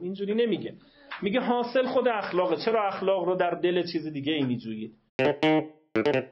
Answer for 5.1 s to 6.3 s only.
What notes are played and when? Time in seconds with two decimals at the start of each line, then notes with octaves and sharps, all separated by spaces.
5.19 C3
5.25 D3
5.43 D#3
5.96 A2
6.06 D3
6.14 C3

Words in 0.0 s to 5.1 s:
اینجوری نمیگه. میگه حاصل خود اخلاقه. چرا اخلاق رو در دل چیز دیگه ای میجویید؟